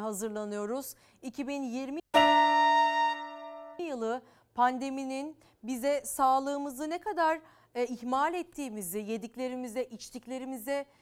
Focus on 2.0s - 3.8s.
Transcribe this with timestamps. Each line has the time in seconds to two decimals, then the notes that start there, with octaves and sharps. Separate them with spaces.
2.14 D4 E5 A#5 F7